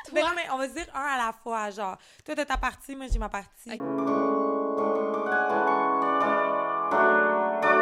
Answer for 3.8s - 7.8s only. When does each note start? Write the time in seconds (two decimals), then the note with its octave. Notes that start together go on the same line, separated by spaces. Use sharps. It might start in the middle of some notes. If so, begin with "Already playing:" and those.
Already playing: C#3 E3 A3
3.98 D6
4.07 A2 G#3 D4 C#6
4.77 A2 G#3 D4 C#6
4.95 C#6
5.14 D6
5.26 F#5
5.32 G#5
5.49 E3 G#3 C#4 A5
5.67 C#6
6.02 D5
6.20 E3 G#3 C#4 D5
6.91 F#3 A3 D4
7.62 F#3 A3 D4 D5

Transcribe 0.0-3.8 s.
Ben Toi. non, mais on va se dire un à la fois, genre. Toi, t'as ta partie, moi, j'ai ma partie, Ok.